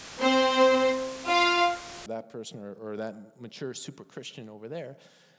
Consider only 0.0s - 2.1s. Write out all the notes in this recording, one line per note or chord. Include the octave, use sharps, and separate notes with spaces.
C4 C5
F4 F5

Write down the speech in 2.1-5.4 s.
that person or, or that mature super Christian over there.